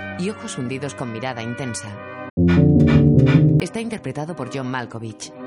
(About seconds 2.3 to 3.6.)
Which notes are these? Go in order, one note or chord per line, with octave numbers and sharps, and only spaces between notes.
F2
D3
D#2
D3
C3
D#3